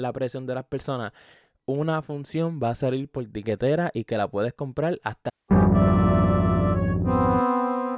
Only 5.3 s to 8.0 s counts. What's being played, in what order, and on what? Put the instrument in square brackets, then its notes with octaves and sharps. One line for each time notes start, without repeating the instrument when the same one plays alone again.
[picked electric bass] G#1 F2 G3 [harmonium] B3 C#4 G4
[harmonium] A#2 D5 E5
C#5
B3 C4